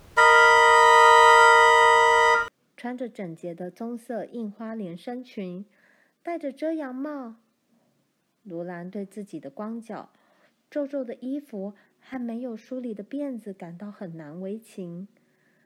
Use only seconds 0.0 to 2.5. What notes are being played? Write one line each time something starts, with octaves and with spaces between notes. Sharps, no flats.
A#4 D#5 B5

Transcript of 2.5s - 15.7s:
穿着整洁的棕色印花连身裙，戴着遮阳帽。罗兰对自己的光脚、皱皱的衣服还没有梳理的辫子感到很难为情。